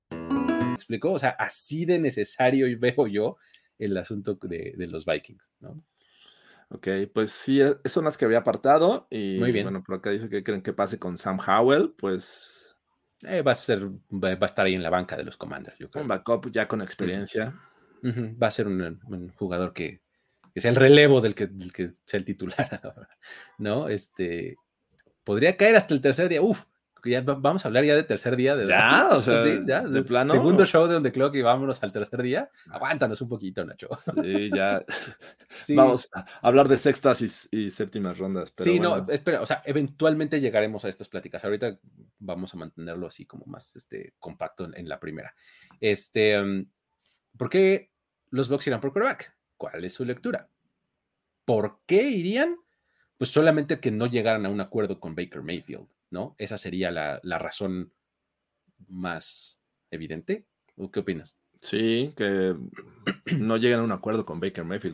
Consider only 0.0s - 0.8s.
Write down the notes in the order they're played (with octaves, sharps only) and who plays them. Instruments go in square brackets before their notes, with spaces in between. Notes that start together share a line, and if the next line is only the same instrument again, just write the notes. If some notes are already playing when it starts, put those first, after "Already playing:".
[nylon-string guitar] E2
[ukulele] C#4
[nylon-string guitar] B3
[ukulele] E4
[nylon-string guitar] B2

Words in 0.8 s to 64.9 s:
explico? O sea, así de necesario veo yo el asunto de, los Vikings, ¿no? Ok, pues sí, e, son las que había apartado. Y Muy bien. bueno, por acá dice que creen que pase con Sam Howell, pues. Eh, va a ser, va, a estar ahí en la banca de los Commanders, yo creo. Un backup ya con experiencia. Va a ser un, jugador que, que, sea el relevo del que, del que sea el titular ahora, ¿no? Este podría caer hasta el tercer día. Uf, ya vamos a hablar ya de tercer día. De ya, o sea, sí, ya, de plano. Segundo show de donde creo que vámonos al tercer día. Aguántanos un poquito, Nacho. Sí, ya. Vamos a hablar de sextas y, séptimas rondas. sí, no, espera, o sea, eventualmente llegaremos a estas pláticas. Ahorita vamos a mantenerlo así como más este, compacto en, la primera. Este, um, ¿por qué los Bucks irán por quarterback? ¿Cuál es su lectura? ¿Por qué irían? Pues solamente que no llegaran a un acuerdo con Baker Mayfield ¿no? Esa sería la, razón más evidente. ¿O qué opinas? Sí, que no lleguen a un acuerdo con Baker Mayfield.